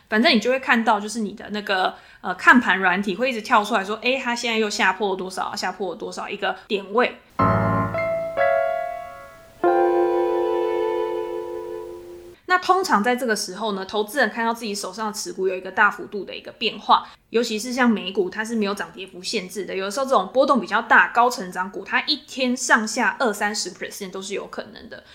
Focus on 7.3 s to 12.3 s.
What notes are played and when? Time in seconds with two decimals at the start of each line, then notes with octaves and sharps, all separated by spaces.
7.39 A1 F#2 E5 C6 E6
7.94 E5 C7
8.37 C#5 E5 F5 G#6 B6
9.64 F4 A4 B4 C5 G5